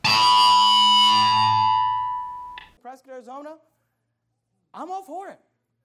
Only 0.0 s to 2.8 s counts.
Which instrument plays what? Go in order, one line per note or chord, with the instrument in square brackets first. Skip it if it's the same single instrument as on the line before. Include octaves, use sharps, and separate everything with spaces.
[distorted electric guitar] A5 B5